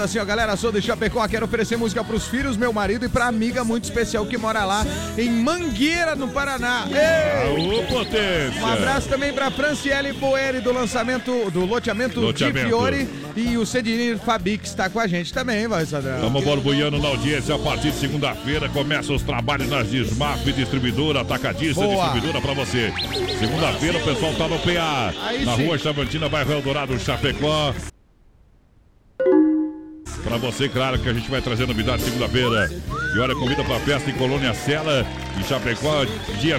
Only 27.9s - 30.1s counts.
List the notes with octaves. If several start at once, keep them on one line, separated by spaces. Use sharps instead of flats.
C5
F#4
D#4